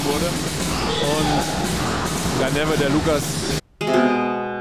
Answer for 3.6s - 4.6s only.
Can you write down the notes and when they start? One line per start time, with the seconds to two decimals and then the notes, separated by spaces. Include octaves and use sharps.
3.81 G#3
3.87 C3
3.94 B2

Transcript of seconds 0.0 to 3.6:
wurde. Und der Neffe, der Lukas,